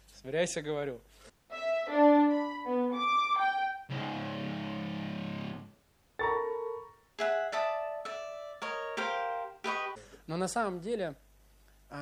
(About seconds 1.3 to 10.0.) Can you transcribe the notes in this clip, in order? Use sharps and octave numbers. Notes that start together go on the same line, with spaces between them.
E5
D4
B5
B3
D6
G5
C#2 G#2
A4 A#4 A#5 B5 C#6 A6
G#4 E5 F#5
D5 E5 A5 D#6
D5 E5
A#4 C#5 D#5
G4 A#4 C5 F5
G4 B4 D#5 C#6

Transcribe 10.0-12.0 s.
Но на самом деле